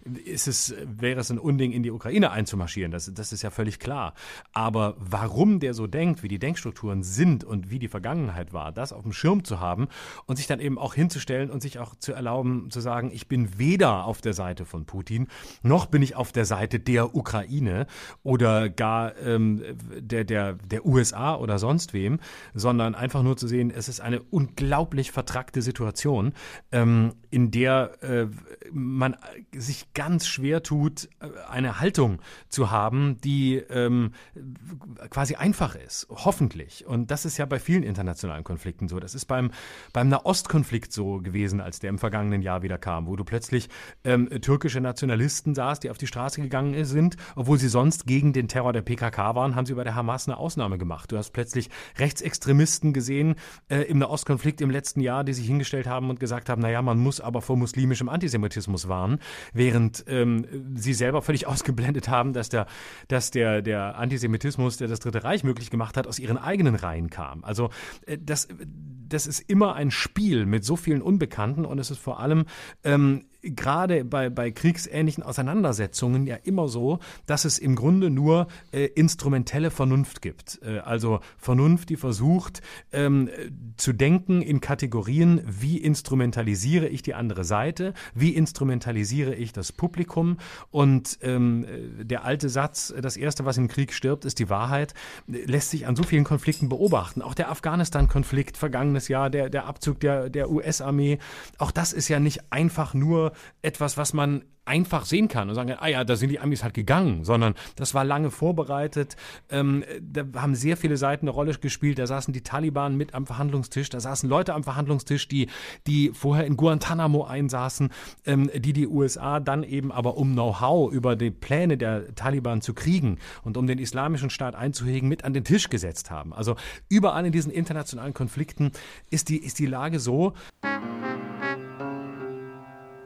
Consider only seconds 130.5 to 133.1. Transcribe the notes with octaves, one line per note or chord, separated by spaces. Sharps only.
G#2 C#4
A#2
C3 C4
C3 C#4
C#3
C3